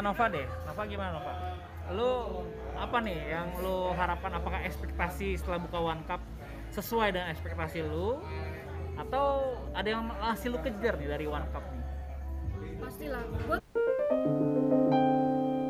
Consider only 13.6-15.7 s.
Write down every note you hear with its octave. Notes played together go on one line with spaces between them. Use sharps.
A#4
C5
D5
C4 D#5
D3
D3
C4
C4 D#5
D3 G5